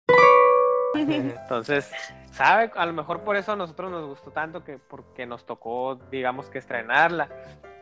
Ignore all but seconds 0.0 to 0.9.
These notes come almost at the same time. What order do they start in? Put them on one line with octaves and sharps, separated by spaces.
B4 B5 D6 C#5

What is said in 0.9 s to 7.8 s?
Entonces, ¿sabe? A lo mejor por eso a nosotros nos gustó tanto que porque nos tocó, digamos que estrenarla.